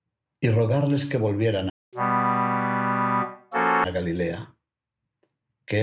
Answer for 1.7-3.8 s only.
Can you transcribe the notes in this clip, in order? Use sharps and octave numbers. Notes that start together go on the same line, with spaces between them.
B2 G3 B3
F3 A#3 C#4 F#4 A4